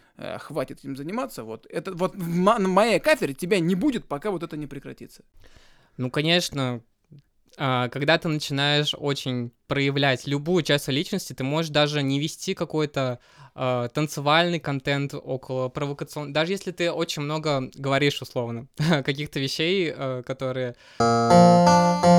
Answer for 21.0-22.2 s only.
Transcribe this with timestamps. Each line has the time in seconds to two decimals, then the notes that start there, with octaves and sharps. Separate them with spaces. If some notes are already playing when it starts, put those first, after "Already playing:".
Already playing: A#2
21.30 F3
21.67 D4
22.03 F3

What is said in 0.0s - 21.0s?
э, хватит этим заниматься. Вот, это, вот на моей кафедре тебя не будет, пока вот это не прекратится. Ну, конечно, а, когда ты начинаешь очень проявлять любую часть личности, ты можешь даже не вести какой-то э, танцевальный контент около провокационного. Даже если ты очень много говоришь, условно, каких-то вещей, э, которые,